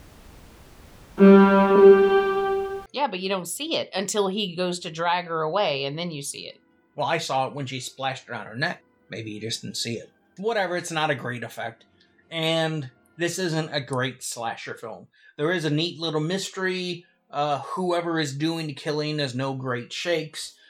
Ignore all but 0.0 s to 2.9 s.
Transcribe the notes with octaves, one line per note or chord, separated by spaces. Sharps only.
G3
G4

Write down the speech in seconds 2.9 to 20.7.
Yeah, but you don't see it until he goes to drag her away, and then you see it. Well, I saw it when she splashed it on her neck. Maybe you just didn't see it. Whatever, it's not a great effect. And this isn't a great slasher film. There is a neat little mystery. Uh, whoever is doing the killing has no great shakes.